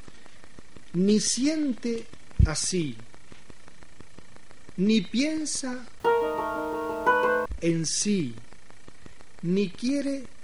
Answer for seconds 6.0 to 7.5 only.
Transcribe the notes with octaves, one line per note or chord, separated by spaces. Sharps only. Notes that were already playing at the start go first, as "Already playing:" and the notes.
A3 A#4
D#4
A3
D#4
A3
A3
A3 B4
A3 C5